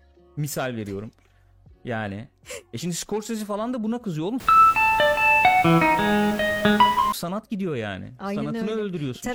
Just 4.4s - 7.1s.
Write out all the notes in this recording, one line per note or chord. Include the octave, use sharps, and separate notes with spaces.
E6
A5
D5
A5
F#5
E3
D#4
G#3
D#5
G#3
B5
C6